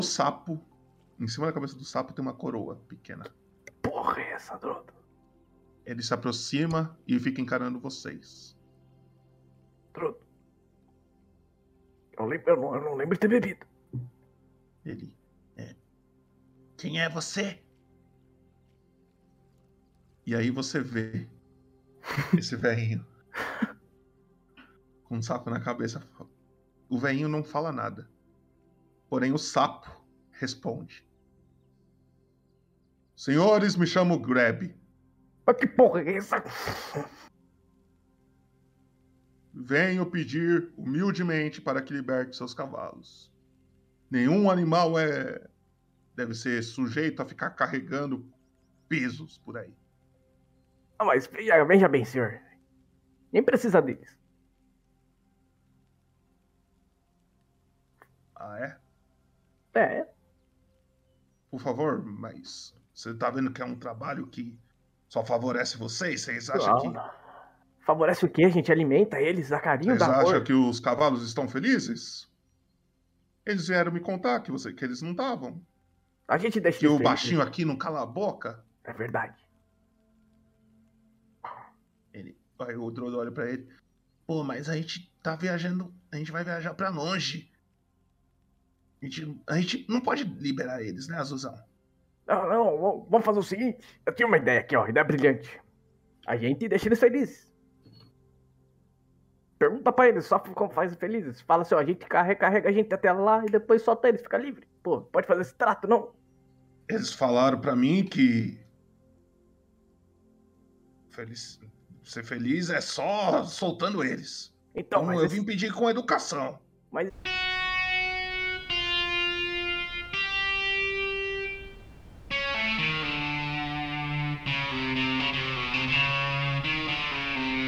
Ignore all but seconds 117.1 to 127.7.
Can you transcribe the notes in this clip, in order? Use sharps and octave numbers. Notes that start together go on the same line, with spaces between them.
F#4
F4
G4
C#4
A3
D#3
D3
C#3
C3
C3
C#3
C#3
C3
B2
C3
C3
C#3
D#3
D3
C#3
C3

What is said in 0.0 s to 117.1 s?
sapo, em cima da cabeça do sapo tem uma coroa pequena. Porra, é essa, Drodo? Ele se aproxima e fica encarando vocês. Drodo. Eu, lembro, eu, não, eu não lembro de ter bebido. Ele. É. Quem é você? E aí você vê esse velhinho com um sapo na cabeça. O velhinho não fala nada. Porém, o sapo responde: Senhores, me chamo Grab. Mas que porra é essa? Venho pedir humildemente para que liberte seus cavalos. Nenhum animal é deve ser sujeito a ficar carregando pesos por aí. Ah, mas veja bem, senhor. Nem precisa deles. Ah, é? É. Por favor, mas você tá vendo que é um trabalho que só favorece vocês? Vocês acham que, Não. Favorece o quê? A gente alimenta eles, dá carinho, vocês dá amor. acham que os cavalos estão felizes? Eles vieram me contar que, você, que eles não estavam. A gente deixa Que o baixinho aqui não cala a boca. É verdade. Ele, aí o Drodo olha pra ele. Pô, mas a gente tá viajando. A gente vai viajar pra longe. A gente, a gente não pode liberar eles, né, Azuzão? Não, não, vamos- fazer o seguinte. Eu tinha uma ideia aqui, ó, ideia brilhante. A gente deixa eles felizes. Pergunta pra eles, só como faz felizes. Fala assim, ó, a gente carrega, carrega a gente até lá e depois solta eles, fica livre. Pô, pode fazer esse trato, não? Eles falaram pra mim que. Feliz... Ser feliz é só soltando eles. Então, mas eu esse- vim pedir com educação. Mas